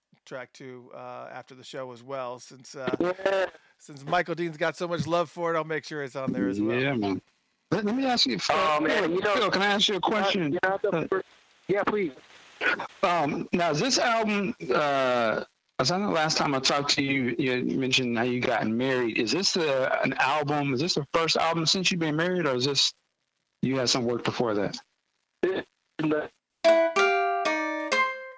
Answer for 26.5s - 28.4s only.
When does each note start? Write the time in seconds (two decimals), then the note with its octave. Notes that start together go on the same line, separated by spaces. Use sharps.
26.64 E4 F#5
26.96 G4 F5
27.45 D#4 D5
27.92 C5 C6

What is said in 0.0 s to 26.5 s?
track too uh, after the show as well. Since uh, Yeah. since Michael Dean's got so much love for it, I'll make sure it's on there as well. Yeah, man. Let, let me ask you, Oh, man, you know- Phil, can I ask you a question? You're first- yeah, please. Um, now, this album, uh, I know last time I talked to you, you mentioned how you got married. Is this a, an album? Is this the first album since you've been married, or is this you had some work before that? The-